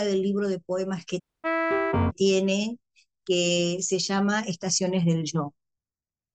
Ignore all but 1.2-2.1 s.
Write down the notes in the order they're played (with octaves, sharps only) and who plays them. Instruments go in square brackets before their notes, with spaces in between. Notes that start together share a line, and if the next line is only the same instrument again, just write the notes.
[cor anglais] E4
[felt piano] G4
[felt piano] F#1 F2 [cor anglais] A#3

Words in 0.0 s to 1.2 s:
del libro de poemas que